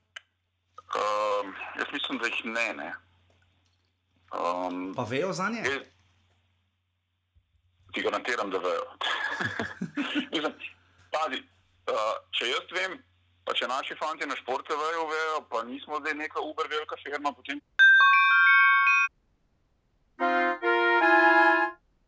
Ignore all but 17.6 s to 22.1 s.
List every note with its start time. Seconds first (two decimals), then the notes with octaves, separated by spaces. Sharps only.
17.79 G6
18.00 C#6
18.13 D7
18.31 F6
18.47 C#7
18.60 D7
18.87 D#7
20.20 C4 D#4 F4
20.62 F4 A#4
21.01 E4 F4 G#5